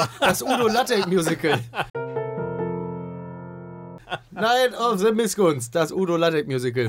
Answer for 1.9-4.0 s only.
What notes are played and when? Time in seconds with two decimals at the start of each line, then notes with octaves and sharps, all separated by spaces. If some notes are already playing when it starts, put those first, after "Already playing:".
1.95 C3 A#4
2.16 C3 A4
2.37 F2 A#4
2.59 F3 A4
2.80 F3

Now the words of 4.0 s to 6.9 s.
Night of the Missgunst. Das Udo Lattek Musical.